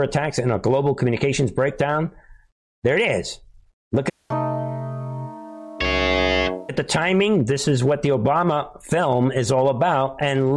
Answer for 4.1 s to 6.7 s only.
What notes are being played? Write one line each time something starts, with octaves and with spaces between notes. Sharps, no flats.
C3 A3 D#4
C2 F#2 G#4 C#5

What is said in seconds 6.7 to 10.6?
at the timing. This is what the Obama film is all about. And